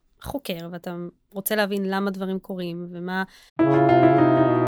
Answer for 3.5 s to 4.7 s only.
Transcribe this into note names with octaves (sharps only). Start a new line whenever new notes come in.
C#3 E4
F4
C3 F4
E4
C#3
C3 D#4
D#4
B2